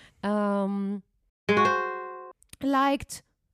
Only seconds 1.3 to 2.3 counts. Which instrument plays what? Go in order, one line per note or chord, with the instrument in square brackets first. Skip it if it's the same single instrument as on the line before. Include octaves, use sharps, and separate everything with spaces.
[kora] G#3
F#4
C5